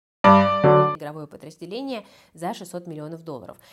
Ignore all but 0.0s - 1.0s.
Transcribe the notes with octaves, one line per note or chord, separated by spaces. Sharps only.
G2 D5
D3 F#3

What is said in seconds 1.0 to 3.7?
игровое подразделение, за 600 миллионов долларов.